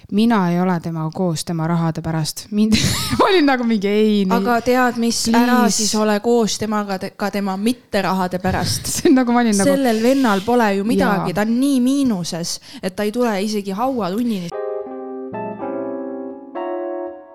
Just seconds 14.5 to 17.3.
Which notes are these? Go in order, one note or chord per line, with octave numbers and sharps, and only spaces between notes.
G4 G#4 C5 D#5
C4 G4
A#2 F#3 G#3 E5 A5
C4 C#4 E4 G4
D#4 F4 C#5 E5 F#5 A#5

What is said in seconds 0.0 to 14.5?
mina ei ole temaga koos tema rahade pärast, mind ma olin nagu mingi ei. aga tead, mis, ära siis ole koos temaga te, ka tema mitterahade pärast see on nagu ma olin nagu. sellel vennal pole ju midagi, ta on nii miinuses, et ta ei tule isegi hauatunnini